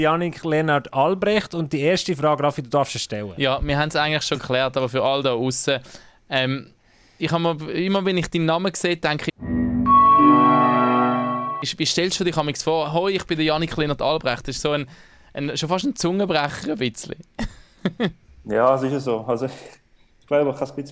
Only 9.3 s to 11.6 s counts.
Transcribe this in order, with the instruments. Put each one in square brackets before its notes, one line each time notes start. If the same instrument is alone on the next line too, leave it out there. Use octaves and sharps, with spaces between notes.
[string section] A#1 E2 G2
[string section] D3 E5 G5 [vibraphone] C#6
[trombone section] B2 [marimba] D4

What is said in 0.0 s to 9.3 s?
Janik Lennart Albrecht und die erste Frage, Raffi, du darfst stellen. Ja, wir haben es eigentlich schon geklärt, aber für all da außen. Ähm, ich habe immer wenn ich deinen Namen sehe, denke